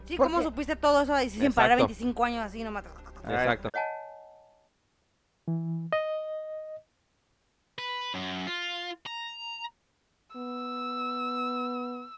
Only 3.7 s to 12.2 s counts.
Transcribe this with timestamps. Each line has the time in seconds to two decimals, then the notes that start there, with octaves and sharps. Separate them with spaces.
3.74 C#5 D#5 F#5 G#5 A5
5.48 E3
5.93 D#5
7.79 B4
8.14 F#2
8.47 F4
9.07 A#5
10.36 B3 E6